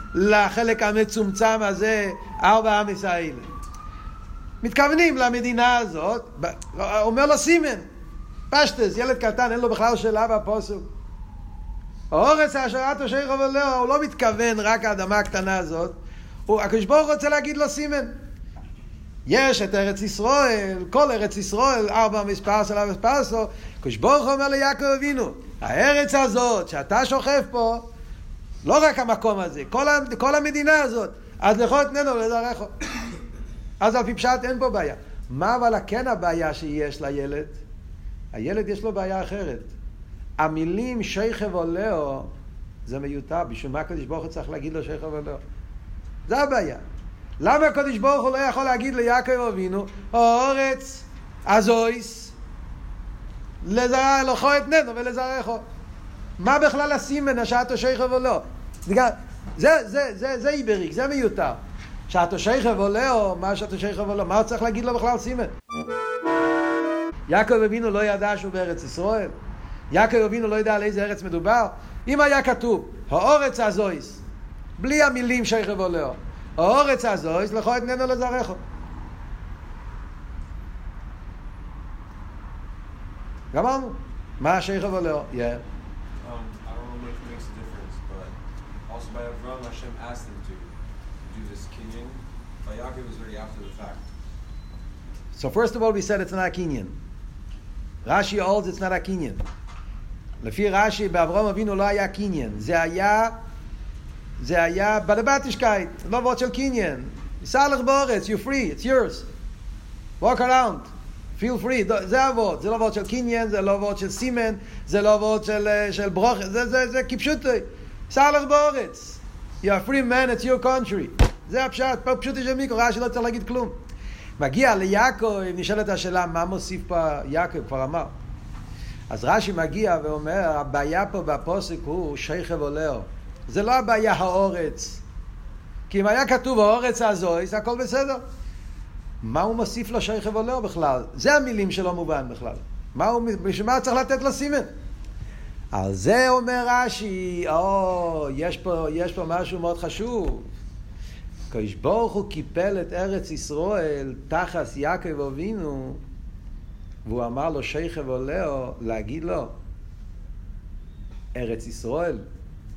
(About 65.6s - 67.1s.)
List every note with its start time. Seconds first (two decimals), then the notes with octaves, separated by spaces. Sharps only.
65.70 D#2 D6
65.88 A4 B4
66.24 D4 E4 F#4 A#4
66.83 D#5